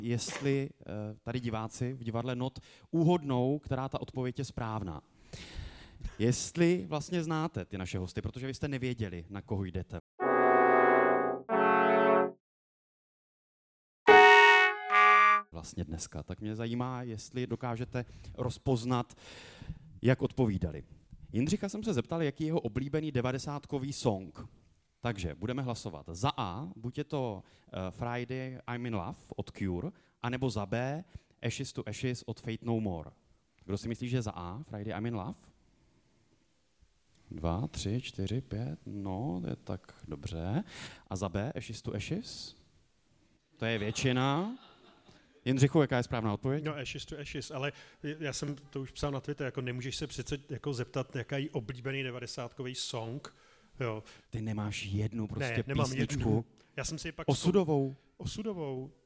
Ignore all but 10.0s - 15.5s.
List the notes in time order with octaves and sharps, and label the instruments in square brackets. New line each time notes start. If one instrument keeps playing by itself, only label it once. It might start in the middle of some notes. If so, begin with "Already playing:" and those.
[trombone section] B1 F#2 C3 B3 F#4 G#4
C#3 F#3 A3
[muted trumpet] F#4 [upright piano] G#4 F#5 [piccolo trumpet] A#5
[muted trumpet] G#3 [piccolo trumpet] D6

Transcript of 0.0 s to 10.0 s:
jestli eh, tady diváci v divadle Not uhodnou, která ta odpověď je správná. Jestli vlastně znáte ty naše hosty, protože vy jste nevěděli, na koho jdete